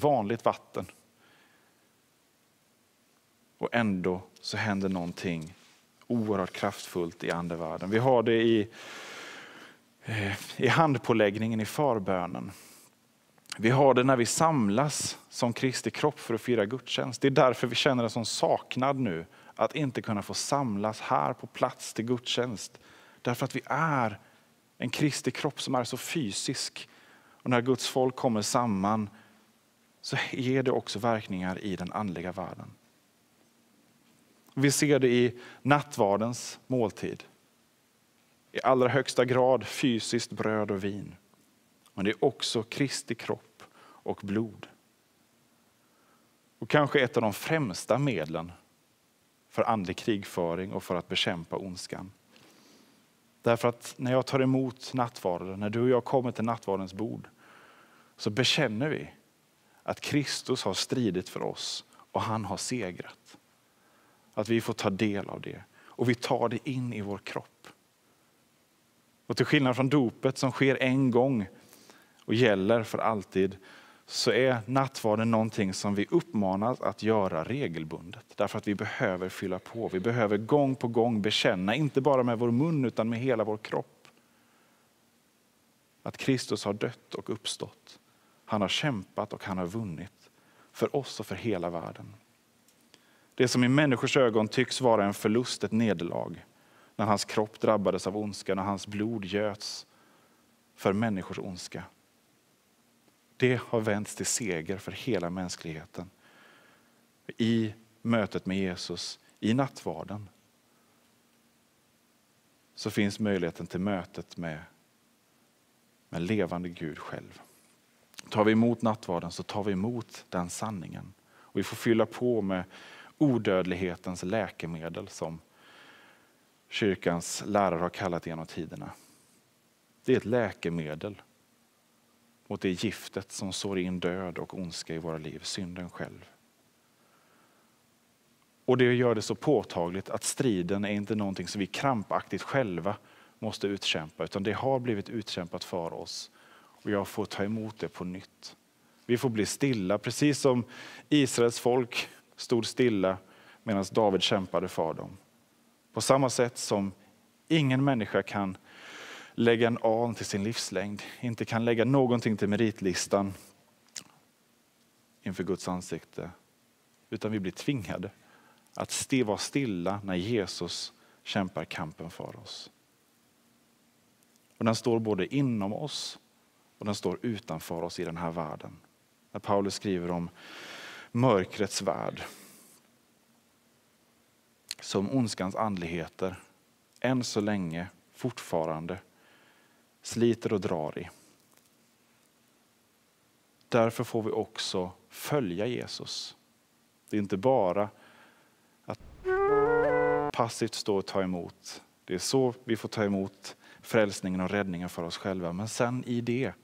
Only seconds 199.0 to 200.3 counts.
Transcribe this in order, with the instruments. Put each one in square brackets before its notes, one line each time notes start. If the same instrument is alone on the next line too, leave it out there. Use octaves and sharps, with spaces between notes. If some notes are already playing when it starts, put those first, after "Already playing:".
[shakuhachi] F#4
G4
[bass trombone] D3 [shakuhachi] G#4
[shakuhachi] A#4
D5
B4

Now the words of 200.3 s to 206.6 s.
passivt stå och ta emot. Det är så vi får ta emot frälsningen och räddningen för oss själva. Men sen i det